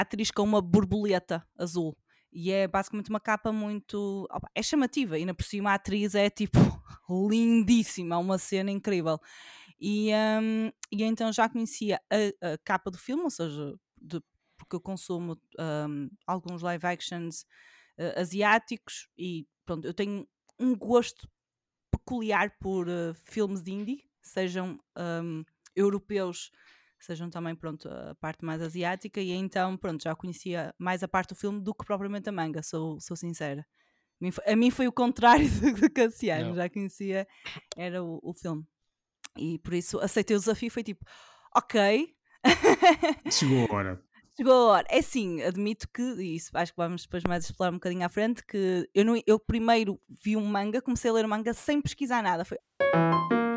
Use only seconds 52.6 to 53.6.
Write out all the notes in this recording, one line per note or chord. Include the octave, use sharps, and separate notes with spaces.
C#5
E3
C6
A#3